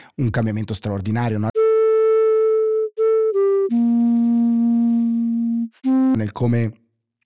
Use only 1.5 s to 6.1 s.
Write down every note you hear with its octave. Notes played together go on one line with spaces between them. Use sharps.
A4
A4
G4
A#3
C4